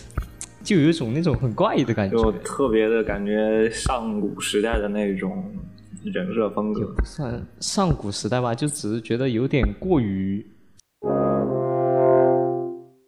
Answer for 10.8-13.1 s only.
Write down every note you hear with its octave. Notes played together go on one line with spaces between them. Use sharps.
G#1 C#2 G#3 G#4
C3 F4